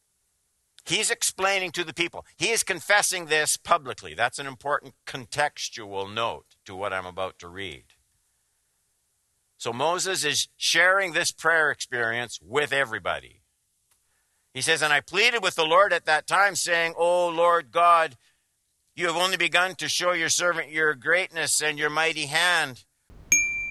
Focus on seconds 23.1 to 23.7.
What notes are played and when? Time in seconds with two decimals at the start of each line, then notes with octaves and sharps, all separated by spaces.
23.32 D7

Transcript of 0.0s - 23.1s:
He's explaining to the people. He is confessing this publicly. That's an important contextual note to what I'm about to read. So Moses is sharing this prayer experience with everybody. He says, And I pleaded with the Lord at that time, saying, O Lord God, you have only begun to show your servant your greatness and your mighty hand.